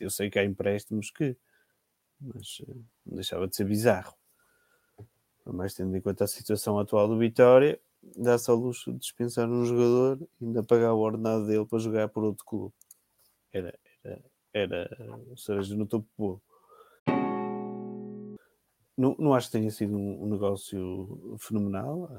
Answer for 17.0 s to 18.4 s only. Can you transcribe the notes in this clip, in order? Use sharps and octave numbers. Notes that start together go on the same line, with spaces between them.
B2 G#3 C#4 F#4